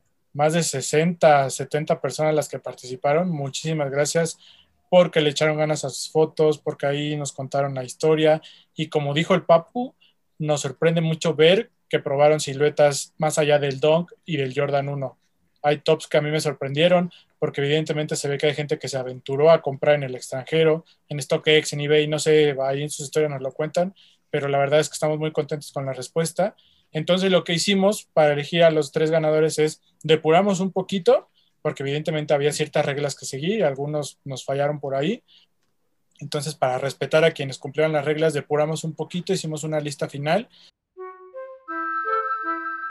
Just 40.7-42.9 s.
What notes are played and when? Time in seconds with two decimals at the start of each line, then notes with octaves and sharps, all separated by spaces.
40.96 F#4
41.31 C5
41.68 E4 E6 G6
42.05 A4 C5
42.42 E4